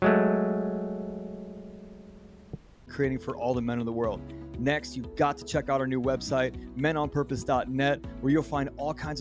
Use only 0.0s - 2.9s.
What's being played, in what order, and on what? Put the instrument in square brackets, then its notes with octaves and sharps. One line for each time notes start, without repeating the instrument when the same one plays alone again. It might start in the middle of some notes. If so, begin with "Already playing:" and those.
[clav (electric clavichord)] F#3 G#3 A3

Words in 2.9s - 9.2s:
creating for all the men of the world. Next, you've got to check out our new website, menonpurpose.net, where you'll find all kinds